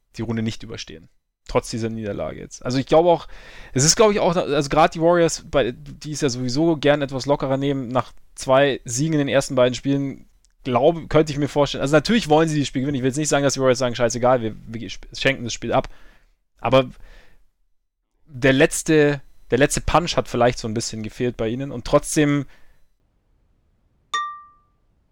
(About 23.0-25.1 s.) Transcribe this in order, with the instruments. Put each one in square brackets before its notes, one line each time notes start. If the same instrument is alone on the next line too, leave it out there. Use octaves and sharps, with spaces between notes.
[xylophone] D6 A#6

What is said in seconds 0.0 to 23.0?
die Runde nicht überstehen. Trotz dieser Niederlage jetzt. Also ich glaube auch, es ist glaube ich auch, also gerade die Warriors, bei, die es ja sowieso gern etwas lockerer nehmen, nach zwei Siegen in den ersten beiden Spielen, glaube, könnte ich mir vorstellen. Also natürlich wollen sie die Spiel gewinnen. Ich will jetzt nicht sagen, dass die Warriors sagen, scheißegal, wir, wir schenken das Spiel ab. Aber der letzte, der letzte Punch hat vielleicht so ein bisschen gefehlt bei ihnen und trotzdem